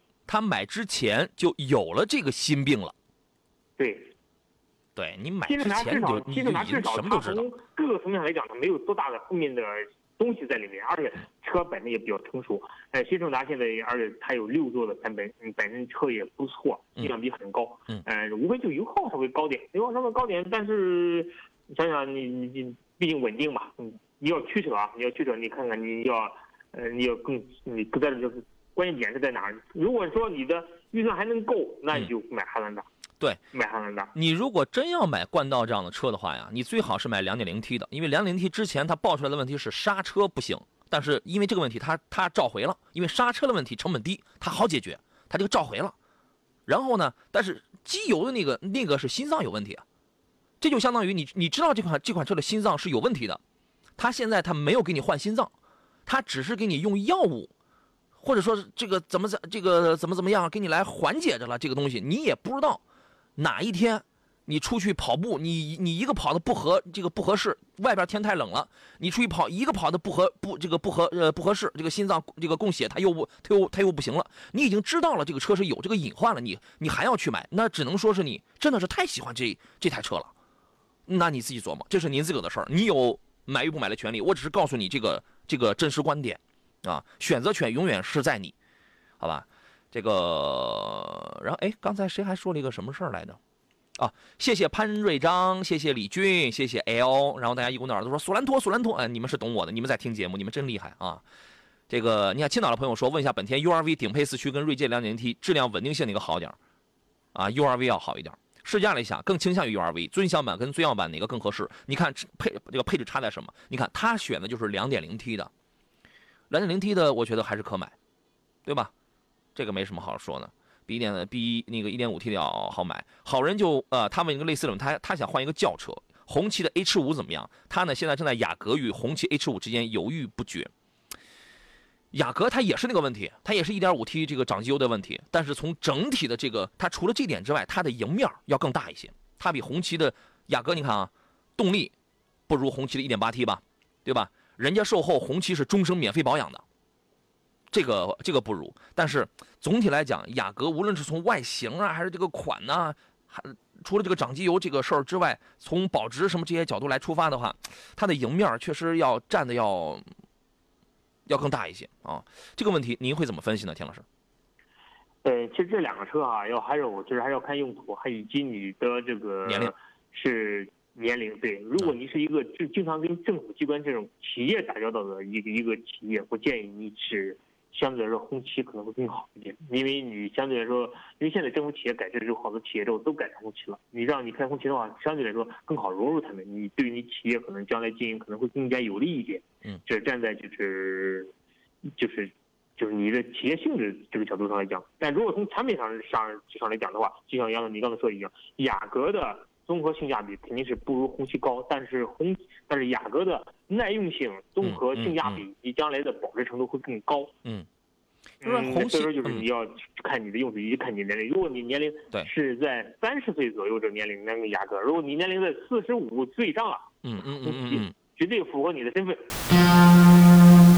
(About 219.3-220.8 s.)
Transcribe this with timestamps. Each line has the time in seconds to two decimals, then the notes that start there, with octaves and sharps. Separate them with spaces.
219.51 F3